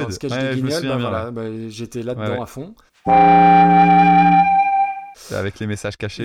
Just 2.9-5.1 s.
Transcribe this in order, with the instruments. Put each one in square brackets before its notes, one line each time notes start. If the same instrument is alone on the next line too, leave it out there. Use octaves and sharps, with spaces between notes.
[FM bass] A#1 [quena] G5